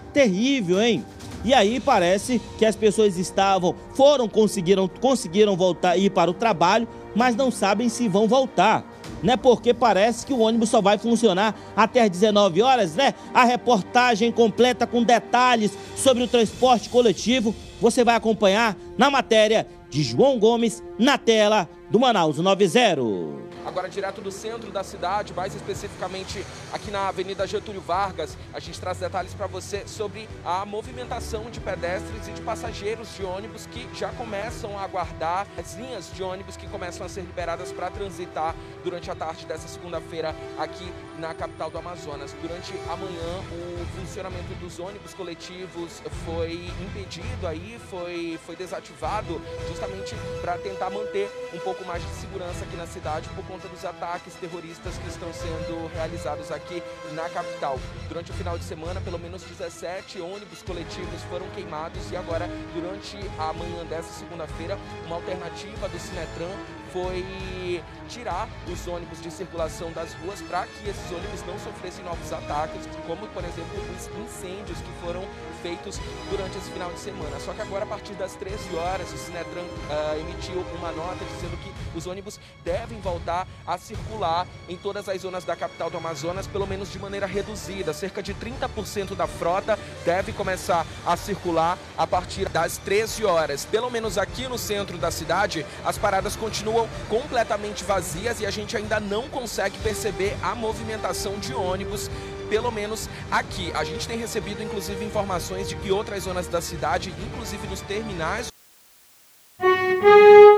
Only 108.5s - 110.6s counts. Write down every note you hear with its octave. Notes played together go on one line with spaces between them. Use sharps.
F#4
G#4